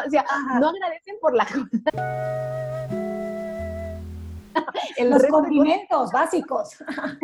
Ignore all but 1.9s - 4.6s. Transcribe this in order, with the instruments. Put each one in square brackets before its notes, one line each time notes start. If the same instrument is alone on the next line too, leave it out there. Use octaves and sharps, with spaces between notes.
[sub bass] C3 [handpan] A4 F#5 [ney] D#5
[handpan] F3 G#3 F#4 [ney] E5
[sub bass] E2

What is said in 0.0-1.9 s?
Decía, no agradecen por la